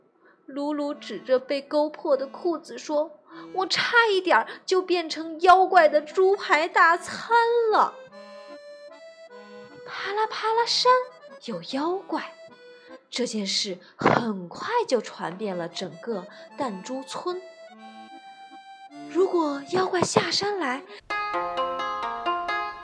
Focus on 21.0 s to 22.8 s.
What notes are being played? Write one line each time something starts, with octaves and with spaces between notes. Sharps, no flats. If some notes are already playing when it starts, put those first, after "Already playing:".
G#4
F3
C4
G#4
A#3
F4
G#4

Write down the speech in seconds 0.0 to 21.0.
鲁鲁指着被勾破的裤子说。我差一点就变成妖怪的猪排大餐了！啪啦啪啦山有妖怪，这件事很快就传遍了整个弹珠村。如果妖怪下山来，